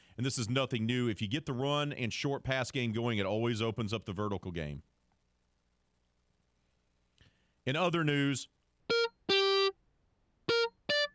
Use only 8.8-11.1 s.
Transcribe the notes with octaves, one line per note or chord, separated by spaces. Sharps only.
A#4
G4
A#4
D5